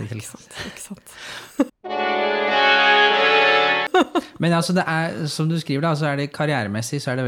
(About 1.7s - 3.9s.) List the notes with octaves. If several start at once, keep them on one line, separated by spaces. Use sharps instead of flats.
A2 G#3 D4 F#4
G#4
C#3 G#3 C#4 F#4
G#4
D3 F#3 C#4 A4
A4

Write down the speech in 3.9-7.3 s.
Men altså det er, som du skriver, da, så er det karrieremessig så er det